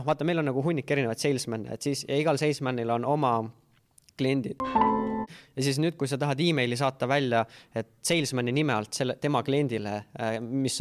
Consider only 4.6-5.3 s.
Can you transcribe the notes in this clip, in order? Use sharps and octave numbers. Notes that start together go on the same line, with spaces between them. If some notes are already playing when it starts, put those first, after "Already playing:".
Already playing: C4 C6
A3 A5
B5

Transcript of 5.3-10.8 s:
ja siis nüüd, kui sa tahad emaili saata välja, et salesman'i nime alt selle, tema kliendile, äh, mis